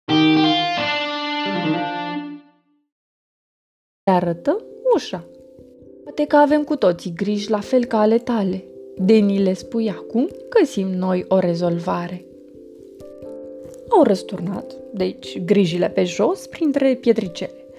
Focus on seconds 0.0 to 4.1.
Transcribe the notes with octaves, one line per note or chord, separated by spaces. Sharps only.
D#3 G4
G4
F4
D4
G3
F3
D#3
F3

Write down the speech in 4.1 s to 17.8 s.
arătăm ușa. Poate că avem cu toții griji la fel ca ale tale. Deni le spui acum, găsim noi o rezolvare. Au răsturnat, deci, grijile pe jos printre pietricele